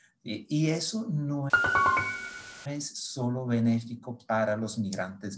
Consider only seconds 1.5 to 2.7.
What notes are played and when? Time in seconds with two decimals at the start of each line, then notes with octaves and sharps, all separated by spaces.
1.53 F6
1.64 F#6
1.75 C#6
1.86 C6
1.97 C#7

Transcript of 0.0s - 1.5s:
Y, eso no